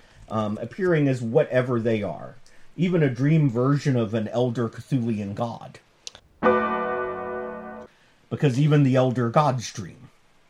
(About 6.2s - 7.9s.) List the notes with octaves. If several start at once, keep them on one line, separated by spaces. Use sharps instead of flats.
F#1 A3 F#4 B4 D6